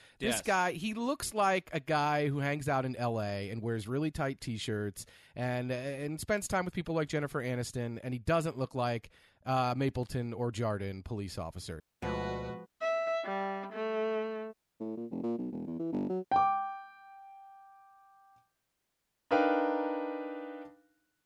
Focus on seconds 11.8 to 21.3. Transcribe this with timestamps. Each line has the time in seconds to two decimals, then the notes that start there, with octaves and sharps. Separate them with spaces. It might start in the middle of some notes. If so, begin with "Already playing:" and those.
12.02 D2 B2 F3 G#3 F#4 B4
12.81 E5
13.25 G3
13.72 A3
14.80 A2
14.97 A#2
15.11 F1
15.23 A#2
15.38 B1
15.52 E1
15.67 E2
15.79 E3
15.92 G1
16.10 F#3
16.31 G5 D6
19.31 D4 D#4 A#4 B4 F5 G5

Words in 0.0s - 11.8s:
This Yes. guy, he looks like a guy who hangs out in L.A. and wears really tight T-shirts and and spends time with people like Jennifer Aniston. And he doesn't look like uh, Mapleton or Jarden police officer.